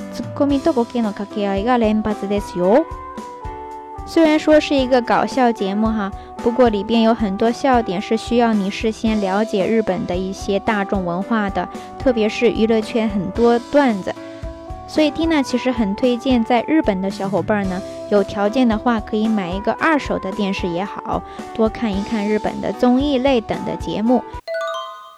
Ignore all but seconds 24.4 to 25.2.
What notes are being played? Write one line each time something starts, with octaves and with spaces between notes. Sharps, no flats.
E5
F#6
D6
D#6
C6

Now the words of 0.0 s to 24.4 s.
ツッコミとボケの掛け合いが連発ですよ。虽然说是一个搞笑节目哈，不过里边有很多笑点是需要你事先了解日本的一些大众文化的，特别是娱乐圈很多段子。所以 Tina 其实很推荐在日本的小伙伴儿呢，有条件的话可以买一个二手的电视也好，多看一看日本的综艺类等的节目，